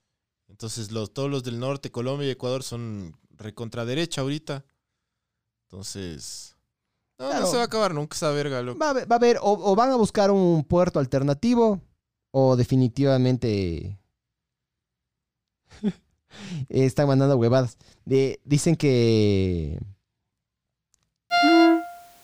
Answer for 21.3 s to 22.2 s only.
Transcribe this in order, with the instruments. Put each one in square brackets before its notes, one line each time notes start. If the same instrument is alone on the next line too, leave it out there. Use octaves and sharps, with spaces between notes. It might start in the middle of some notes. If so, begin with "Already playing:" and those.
Already playing: [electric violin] F5
[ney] D4
E4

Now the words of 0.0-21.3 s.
Entonces los, todos los del norte, Colombia y Ecuador son recontra derecha ahorita. Entonces... No, Claro. no se va a acabar nunca esa verga, loco. Va a haber, va a haber- o, o van a buscar un puerto alternativo o definitivamente están mandando huevadas. De- dicen que